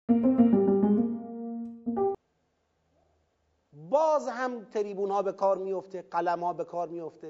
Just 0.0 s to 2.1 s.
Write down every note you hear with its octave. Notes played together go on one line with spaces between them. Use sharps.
A#3
C4
A#3
G3
G3
G#3
A#3
A#3
G4